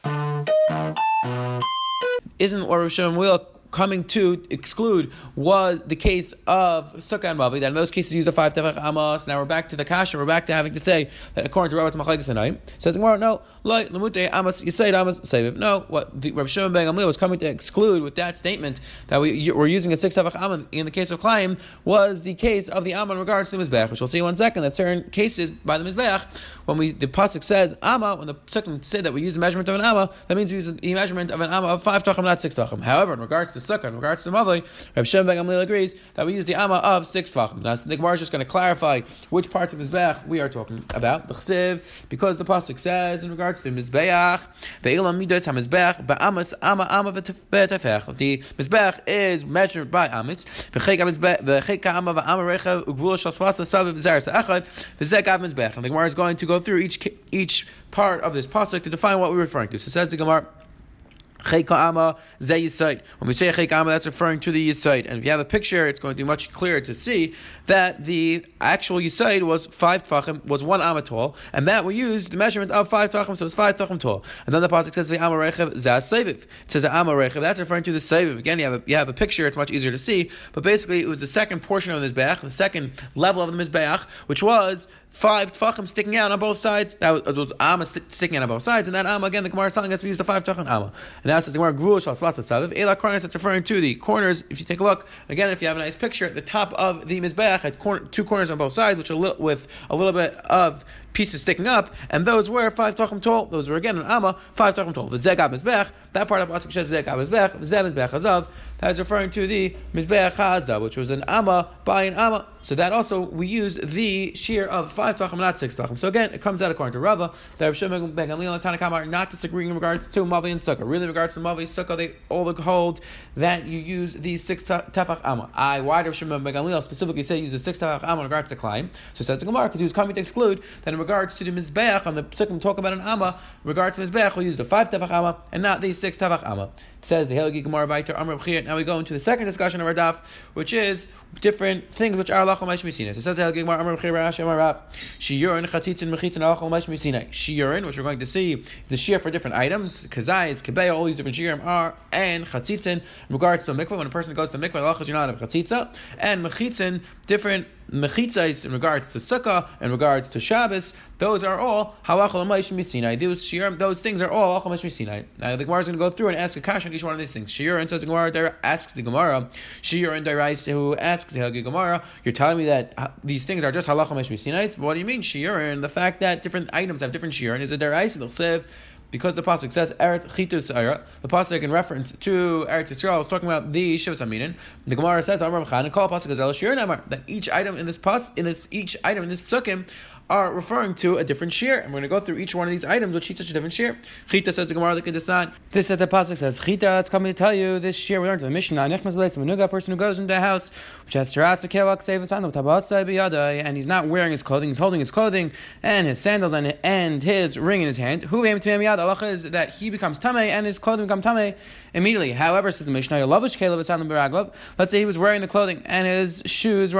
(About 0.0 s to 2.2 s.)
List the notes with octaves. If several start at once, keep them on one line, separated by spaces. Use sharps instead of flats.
D3
D#5
D#2
A5
B2
C6
B4